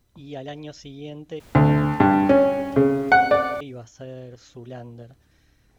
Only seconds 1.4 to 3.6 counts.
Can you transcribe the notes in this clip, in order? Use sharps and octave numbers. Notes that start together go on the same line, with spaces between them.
D2
G2
C#4
C#3
F#5
D5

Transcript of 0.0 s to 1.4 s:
y al año siguiente